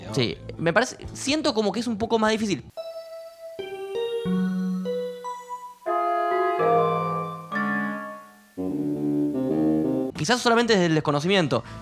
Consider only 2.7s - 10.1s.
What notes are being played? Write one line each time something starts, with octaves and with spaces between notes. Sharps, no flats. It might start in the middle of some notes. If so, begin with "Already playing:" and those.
E5
G4
A#4
F#3
B4
B5
F4 G#4 E5
F#4
G#2 E3 A#4 D#5 F5 D6
C6
D3 G#3 C#4 D6 A6
F#2
D2
D2
C3
D#2
C3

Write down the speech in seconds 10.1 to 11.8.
Quizás solamente desde el desconocimiento,